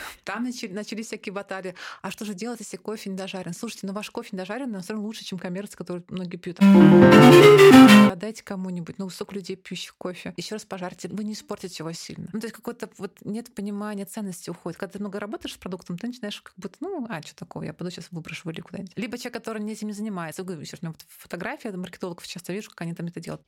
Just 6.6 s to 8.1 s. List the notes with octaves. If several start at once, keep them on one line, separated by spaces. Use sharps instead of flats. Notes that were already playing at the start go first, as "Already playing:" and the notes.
Already playing: G3
F3
D#3
F3
C3
D3 G#3
B3
F4
G#4
G4
C3 C4
G#3